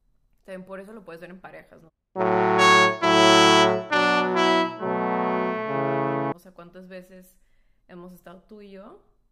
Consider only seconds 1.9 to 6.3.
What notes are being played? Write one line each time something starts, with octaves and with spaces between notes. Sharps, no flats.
A2 F#3
C#5
A2 F#3 E4
B2 F#3 D4
E4
B2 F#3 A3
C#3 E3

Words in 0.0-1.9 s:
También por eso lo puedes ver en parejas, ¿no?